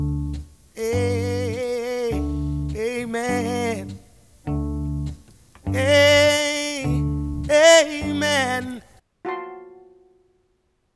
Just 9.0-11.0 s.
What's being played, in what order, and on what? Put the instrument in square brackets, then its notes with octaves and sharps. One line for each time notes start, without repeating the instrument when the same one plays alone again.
[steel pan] F4 F#4 A5 C6